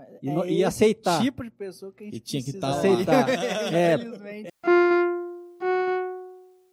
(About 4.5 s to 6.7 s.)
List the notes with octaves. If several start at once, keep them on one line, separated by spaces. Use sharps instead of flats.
F4
F#4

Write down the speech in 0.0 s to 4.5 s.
E é e aceitar. tipo de pessoa que a gente E tinha que precisa tá lá. Aceitar. É, Infelizmente.